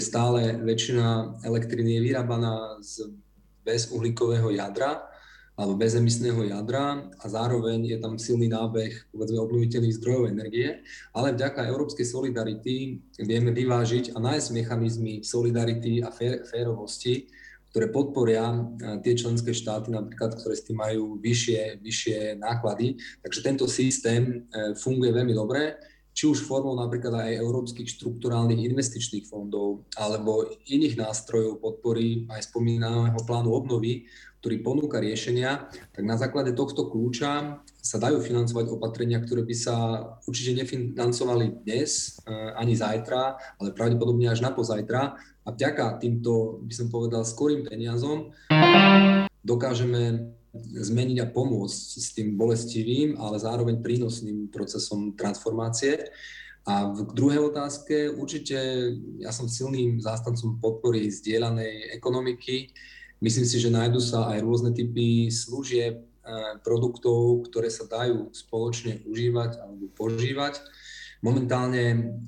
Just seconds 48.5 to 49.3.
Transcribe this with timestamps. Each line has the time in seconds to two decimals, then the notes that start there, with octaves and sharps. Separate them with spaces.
48.51 D#3
48.62 F4
48.74 G3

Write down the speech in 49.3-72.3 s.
dokážeme zmeniť a pomôcť s tým bolestivým, ale zároveň prínosným procesom transformácie. A v druhej otázke určite ja som silným zástancom podpory zdieľanej ekonomiky, Myslím si, že nájdu sa aj rôzne typy služieb, eh, produktov, ktoré sa dajú spoločne užívať alebo požívať. Momentálne